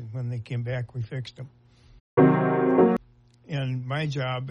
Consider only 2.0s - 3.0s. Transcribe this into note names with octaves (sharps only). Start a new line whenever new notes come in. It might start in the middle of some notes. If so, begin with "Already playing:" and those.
C3 D#3 F#3 C4
F#3 A#3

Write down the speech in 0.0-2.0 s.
And when they came back, we fixed them.